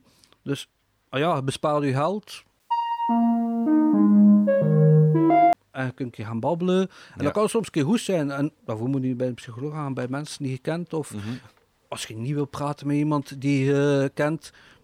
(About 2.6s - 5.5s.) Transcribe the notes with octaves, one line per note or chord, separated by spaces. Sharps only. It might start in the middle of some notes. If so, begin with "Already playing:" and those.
A#5
A#3
D#4
G#3
C#5
D#3
E4
F5